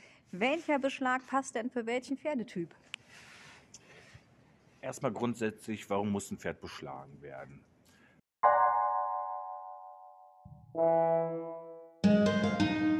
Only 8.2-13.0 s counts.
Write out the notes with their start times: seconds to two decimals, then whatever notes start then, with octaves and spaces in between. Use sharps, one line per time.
8.43 D5 F#5 G#5 A#5 C6
10.76 E3
12.04 G#3
12.26 C5
12.43 F5
12.60 D#4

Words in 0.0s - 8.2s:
Welcher Beschlag passt denn für welchen Pferdetyp? Erstmal grundsätzlich, warum muss ein Pferd beschlagen werden?